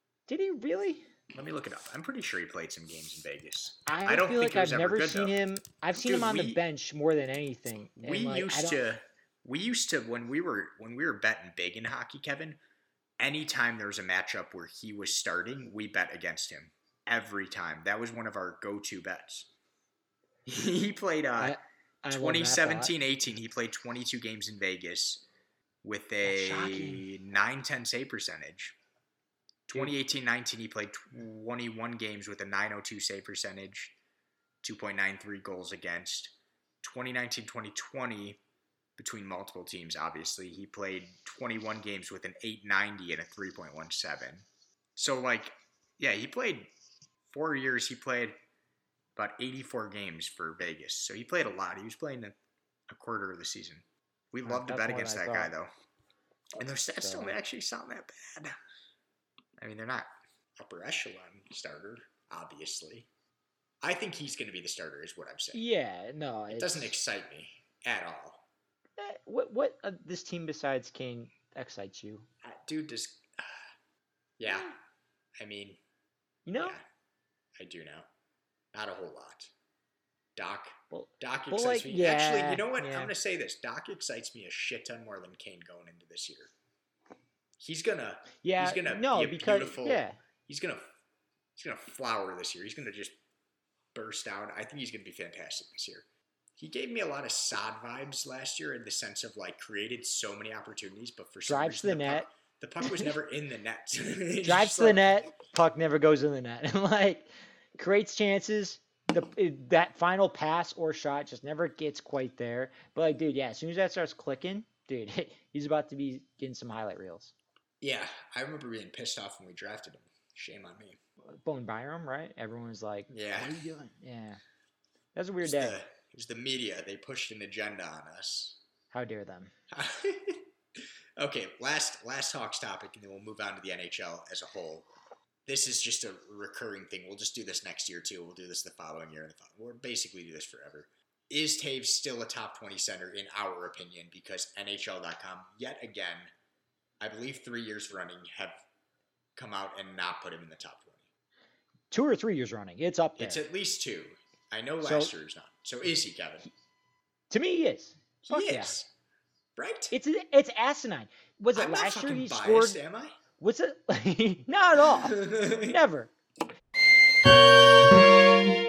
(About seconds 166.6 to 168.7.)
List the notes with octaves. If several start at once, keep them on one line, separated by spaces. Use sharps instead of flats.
C7
B2 A#4 C#5 G6
G3 F4 A#4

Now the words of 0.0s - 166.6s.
Did he really? Let me look it up. I'm pretty sure he played some games in Vegas. I, I don't feel think like I've ever never good, seen though. him. I've seen Dude, him on we- the bench more than anything. we like, used to we used to when we were when we were betting big in hockey, Kevin. Anytime there was a matchup where he was starting, we bet against him every time. That was one of our go-to bets. He played uh, I- I love that thought. 2017-18. He played 22 games in Vegas with a shocking. 910 save percentage. 2018-19 he played 21 games with a 902 save percentage, 2.93 goals against. 2019-2020 between multiple teams obviously, he played 21 games with an 890 and a 3.17. So like yeah, he played 4 years he played about 84 games for Vegas. So he played a lot. He was playing a, a quarter of the season. We Uh, love to bet against that I guy though. And their stats So- don't actually sound that bad. I mean, they're not upper echelon starter, obviously. I think he's going to be the starter, is what I'm saying. Yeah, no, It doesn't excite me at all. Eh, What what uh, this team besides Kane excites you? Uh, Dude, just. yeah. I mean, You know, yeah. I do now. Not a whole lot. Dach. Well- Dach well, excites like, me. Actually, you know what? yeah. I'm going to say this. Dach excites me a shit ton more than Kane going into this year. He's gonna yeah, he's gonna no, be because beautiful- yeah, he's gonna he's gonna flower this year. He's gonna just burst out. I think he's gonna be fantastic this year. He gave me a lot of Saad vibes last year in the sense of like created so many opportunities, but for some Drives to reason the net. puck, the puck was never in the net. Drives to the net, puck never goes in the net. like creates chances. The that final pass or shot just never gets quite there. But like, dude, yeah, as soon as that starts clicking, dude, he's about to be getting some highlight reels. Yeah, I remember being pissed off when we drafted him. Shame on me. Bowen Byram, right? Everyone's like, Yeah. what are you doing? Yeah, that's a weird day. the, it was the media. They pushed an agenda on us. How dare them? okay, last last Hawks topic, and then we'll move on to the NHL as a whole. This is just a recurring thing. We'll just do this next year too. We'll do this the following year, and the following. We'll basically do this forever. Is Toews still a top twenty center in our opinion? Because NHL.com yet again, I believe three years running have come out and not put him in the top 20. Two or three years running. It's up there. It's at least two. I know So- year year's not. So is he, Kevin? to me, he is. He Fuck yeah. is. Right? It's it's asinine. Was it I'm last year he biased, scored? am I? Was it not at all? Never.